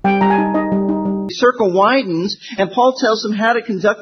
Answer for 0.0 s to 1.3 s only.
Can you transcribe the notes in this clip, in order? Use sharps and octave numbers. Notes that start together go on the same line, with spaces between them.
G3 G5
G3 A#5
G#5
D#4 A5
D#4 D#5
G3
D#4
G3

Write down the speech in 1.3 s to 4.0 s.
circle widens, and Paul tells them how to conduct